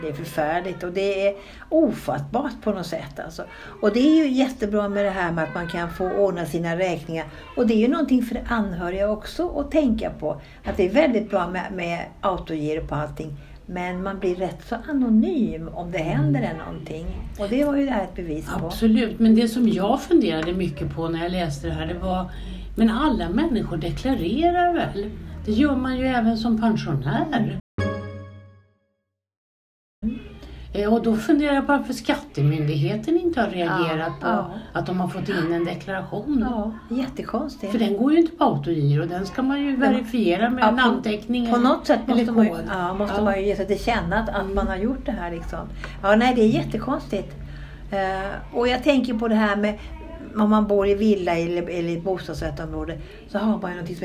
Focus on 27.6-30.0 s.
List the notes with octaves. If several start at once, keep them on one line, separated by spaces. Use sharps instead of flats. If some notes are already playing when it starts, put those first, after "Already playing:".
G2 G#3 C#5 G#6 C#7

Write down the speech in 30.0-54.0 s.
Eh, Och då funderar jag på varför Skattemyndigheten inte har reagerat Ja, på ja. att de har fått in en deklaration. Ja, jättekonstigt. För den går ju inte på autogiro, den ska man ju verifiera med Ja, en på- namnteckning. På något sätt måste man, ju- ja, måste man ju ge sig till känna att, att man har gjort det här. Liksom. Ja, nej, det är jättekonstigt. Eh, och jag tänker på det här med om man bor i villa eller, eller i bostadsrättsområde så har man ju något som